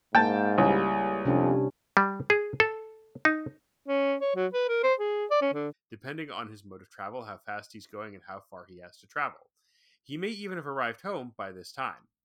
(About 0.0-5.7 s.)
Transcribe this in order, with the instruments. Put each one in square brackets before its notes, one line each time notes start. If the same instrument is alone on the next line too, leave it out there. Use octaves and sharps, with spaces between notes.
[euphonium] G#2 [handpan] A#3 [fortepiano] G5 A5
[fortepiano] C#2 [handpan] G3 E4
[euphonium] F2 [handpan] C3 C#4 D4
[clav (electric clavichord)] G3
G#4
A4
D#4
[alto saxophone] C#4
C#5
F#3
B4
A#4
C5
G#4
D5
C#4
D3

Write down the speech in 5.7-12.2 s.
depending on his mode of travel, how fast he's going, and how far he has to travel. He may even have arrived home by this time.